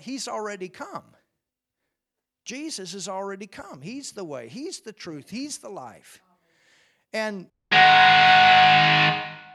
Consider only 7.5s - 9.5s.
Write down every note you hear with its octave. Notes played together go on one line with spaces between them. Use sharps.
D#3 G#3 F#5